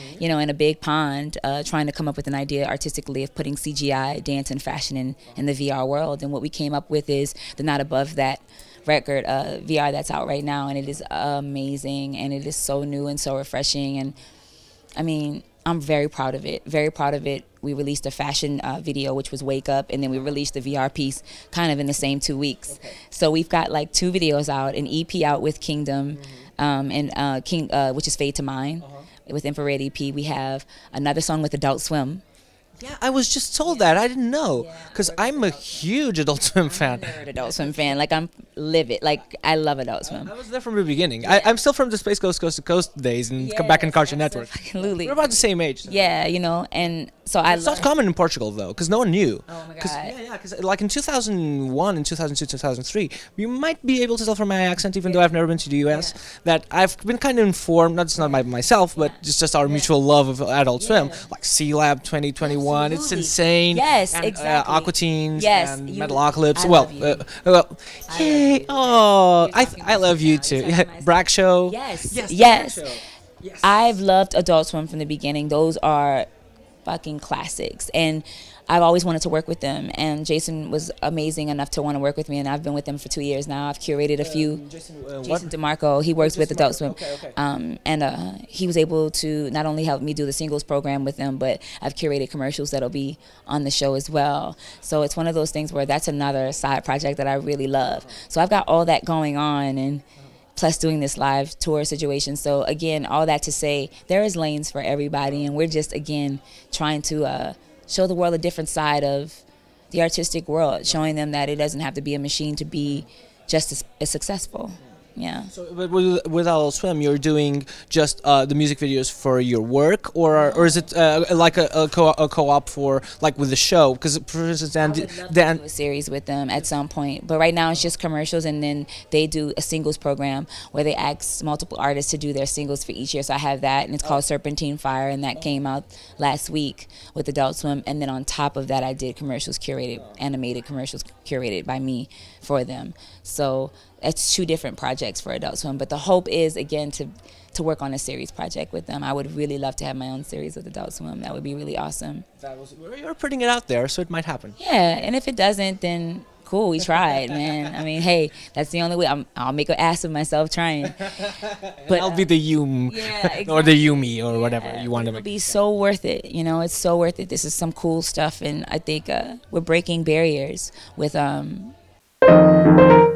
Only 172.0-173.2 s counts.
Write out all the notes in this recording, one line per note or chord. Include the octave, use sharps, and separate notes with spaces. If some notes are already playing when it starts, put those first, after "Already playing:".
C5
F2 D#3 D#5
F2 D#3
C5
A#4